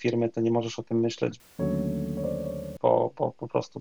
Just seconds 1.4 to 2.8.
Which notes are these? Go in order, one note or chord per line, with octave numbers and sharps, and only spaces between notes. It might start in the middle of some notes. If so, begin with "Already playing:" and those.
D#2 D3 F#3 A3 C#4 C#5
C#5
C5 D5
C#5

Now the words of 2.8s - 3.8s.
bo, bo po prostu